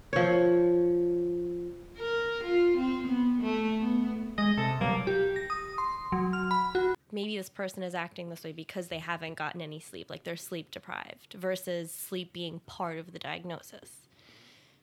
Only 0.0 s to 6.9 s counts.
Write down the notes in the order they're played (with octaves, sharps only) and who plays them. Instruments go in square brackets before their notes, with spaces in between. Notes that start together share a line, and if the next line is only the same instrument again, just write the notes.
[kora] F3 C#5
[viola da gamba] A#4
F4
C4
B3
A3
B3
[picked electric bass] G#3 [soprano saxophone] D#5
[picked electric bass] C3 [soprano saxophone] A4
[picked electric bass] B2 F#3 G3 [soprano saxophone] A#3
[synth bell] G4
A#6
D#6
C6
F#3
F6
B5
F#4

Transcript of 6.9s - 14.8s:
maybe this person is acting this way because they haven't gotten any sleep, like they're sleep deprived versus sleep being part of the diagnosis.